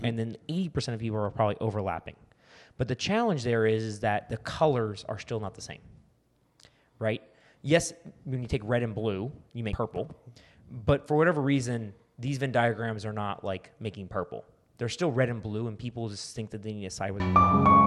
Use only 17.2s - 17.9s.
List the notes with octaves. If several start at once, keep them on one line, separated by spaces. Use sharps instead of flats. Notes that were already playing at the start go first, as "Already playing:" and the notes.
Already playing: F#2 B5
D6
C#3 G#3
C#6